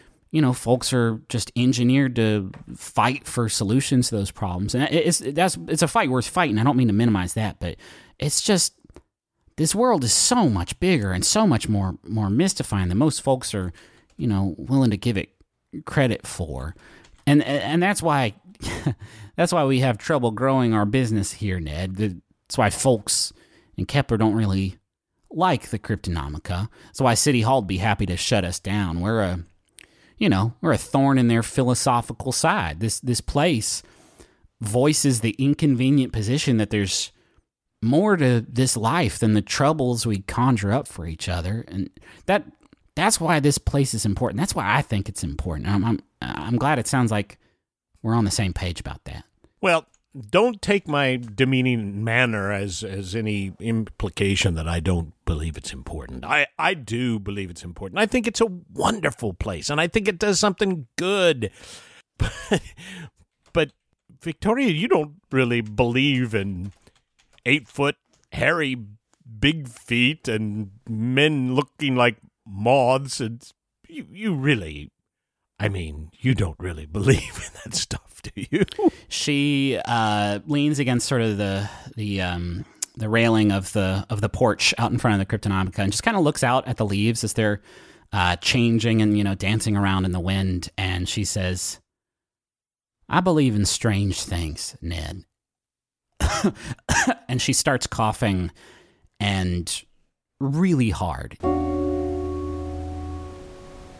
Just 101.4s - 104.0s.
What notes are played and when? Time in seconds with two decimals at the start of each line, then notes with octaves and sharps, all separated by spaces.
101.43 E2 C#4 D4 F#4 F5